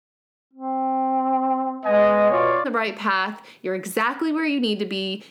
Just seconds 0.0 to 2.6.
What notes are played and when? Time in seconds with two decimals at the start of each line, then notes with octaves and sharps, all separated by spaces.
0.54 C4
1.85 G#3 B3 D#5 G#5
2.31 B2 F4 C#5 D5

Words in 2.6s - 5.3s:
the right path. You're exactly where you need to be.